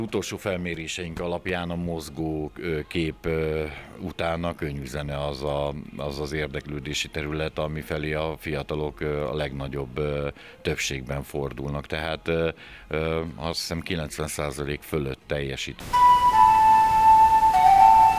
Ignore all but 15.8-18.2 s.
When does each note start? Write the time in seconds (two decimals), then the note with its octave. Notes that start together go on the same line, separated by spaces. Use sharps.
15.93 B5
16.32 A5
17.53 F#5
17.65 G5
17.79 A5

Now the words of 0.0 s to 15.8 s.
utolsó felméréseink alapján a mozgó kép után a könnyűzene az, a, az az érdeklődési terület, ami felé a fiatalok a legnagyobb többségben fordulnak. Tehát azt hiszem 90% fölött teljesít